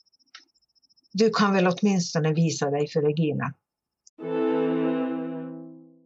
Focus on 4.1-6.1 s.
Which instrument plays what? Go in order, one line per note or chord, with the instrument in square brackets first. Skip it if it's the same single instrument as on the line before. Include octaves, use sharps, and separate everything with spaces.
[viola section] E3 C4 A4